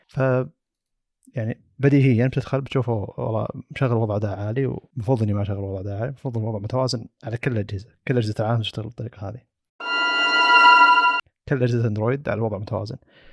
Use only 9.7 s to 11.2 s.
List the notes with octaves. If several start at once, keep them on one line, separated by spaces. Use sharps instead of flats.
B5 F6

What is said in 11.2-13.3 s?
كل أجهزة اندرويد على وضع متوازن.